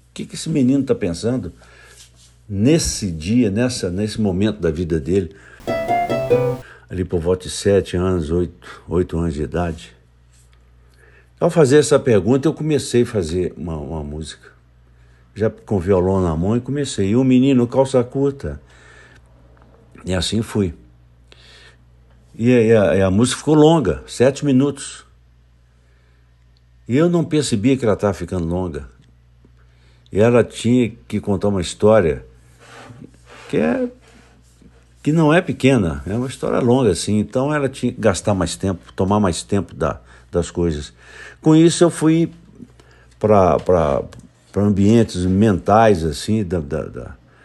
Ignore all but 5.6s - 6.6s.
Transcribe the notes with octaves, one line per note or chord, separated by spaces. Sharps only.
D2 E5
D2 F5
C3 E5
C3 B4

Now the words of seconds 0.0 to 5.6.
que, que esse menino está pensando nesse dia, nessa, nesse momento da vida dele,